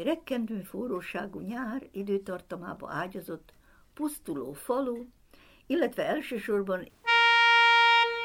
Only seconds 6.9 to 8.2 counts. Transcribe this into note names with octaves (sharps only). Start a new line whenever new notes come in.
A#4